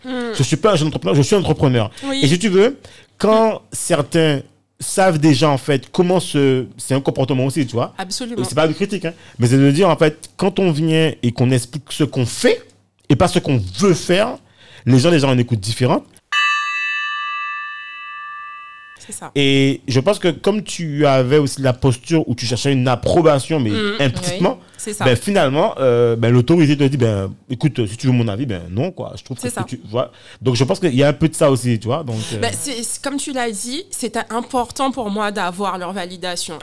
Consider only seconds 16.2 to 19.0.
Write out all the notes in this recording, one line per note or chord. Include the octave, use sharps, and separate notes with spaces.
D6 G#6 A6 B6 E7 F#7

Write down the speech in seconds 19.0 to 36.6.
ça. et je pense que comme tu avais aussi la posture où tu cherchais une approbation mais Mhm. implicitement ben, finalement euh, ben, l'autorité te dit ben écoute si tu veux mon avis ben non quoi je trouve que ça. que tu vois donc je pense qu'il y a un peu de ça aussi tu vois donc euh, Ben, comme tu l'as dit, c'est important pour moi d'avoir leur validation.